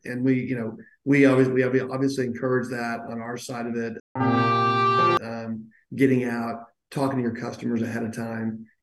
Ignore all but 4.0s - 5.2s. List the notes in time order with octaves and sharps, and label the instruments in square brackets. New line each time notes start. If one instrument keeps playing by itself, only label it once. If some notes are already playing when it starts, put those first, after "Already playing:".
[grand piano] C3
[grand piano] A#2 [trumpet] G4
[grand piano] F3